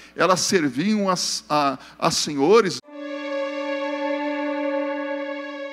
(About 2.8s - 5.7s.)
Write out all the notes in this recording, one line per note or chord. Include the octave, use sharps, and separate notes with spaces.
D4 C#5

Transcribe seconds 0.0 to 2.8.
elas serviam a, a, senhores,